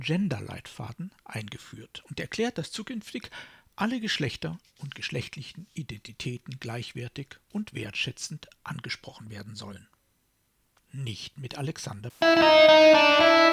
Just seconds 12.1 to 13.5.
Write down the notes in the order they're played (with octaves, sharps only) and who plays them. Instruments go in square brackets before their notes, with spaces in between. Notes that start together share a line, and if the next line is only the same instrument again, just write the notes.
[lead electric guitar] E4
E4
D#4
D#4
D4
E4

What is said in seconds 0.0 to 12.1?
Gender-Leitfaden eingeführt und erklärt, dass zukünftig alle Geschlechter und geschlechtlichen Identitäten gleichwertig und wertschätzend angesprochen werden sollen. Nicht mit Alexander